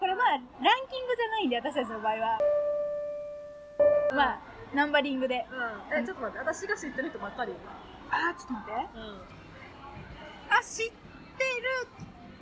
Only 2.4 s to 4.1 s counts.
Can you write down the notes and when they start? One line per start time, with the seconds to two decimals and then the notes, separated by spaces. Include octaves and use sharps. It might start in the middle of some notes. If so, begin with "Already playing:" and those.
Already playing: D5
3.79 D5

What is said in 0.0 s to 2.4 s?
これまあ、ランキングじゃないんで、私たちの場合は。